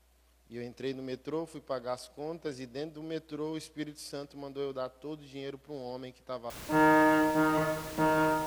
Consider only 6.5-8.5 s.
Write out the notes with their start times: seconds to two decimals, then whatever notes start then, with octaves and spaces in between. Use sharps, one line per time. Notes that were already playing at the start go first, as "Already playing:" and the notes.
6.71 D#3
7.35 D#3
7.98 D#3